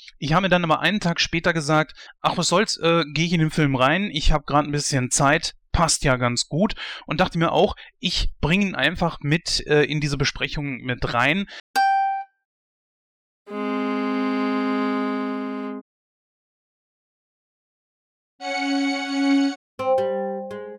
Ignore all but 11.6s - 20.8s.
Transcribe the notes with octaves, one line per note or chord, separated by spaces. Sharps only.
G5
G#3 C4
C#4 F#5 C#7
C4
G3
G#3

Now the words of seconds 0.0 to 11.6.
Ich habe mir dann aber einen Tag später gesagt, ach was soll's, äh, gehe ich in den Film rein, ich habe gerade ein bisschen Zeit, passt ja ganz gut und dachte mir auch, ich bringe ihn einfach mit äh, in diese Besprechung mit rein.